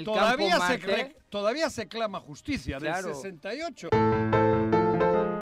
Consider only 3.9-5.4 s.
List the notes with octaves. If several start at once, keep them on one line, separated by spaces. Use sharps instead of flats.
A2 A4
A2
A2 A4 C5
A2
F3 A4
F3
A4 C5
G#3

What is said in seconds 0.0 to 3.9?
todavía, campo se Marte, cre- todavía se clama justicia Claro. del 68.